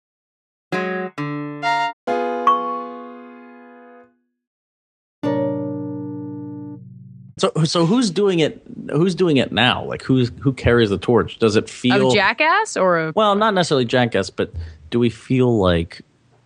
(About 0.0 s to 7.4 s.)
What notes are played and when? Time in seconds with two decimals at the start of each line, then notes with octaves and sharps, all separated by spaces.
0.72 F#3 G#3
1.18 D3
1.63 F5 A#5
2.07 B3 F4 G#4
2.47 C#6
5.23 A2 C3 F#3 D4 A#4 C#5 D5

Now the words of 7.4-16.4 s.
so so who's doing it who's doing it now like who's who carries the torch does it feel Of Jackass or of well not necessarily jackass but do we feel like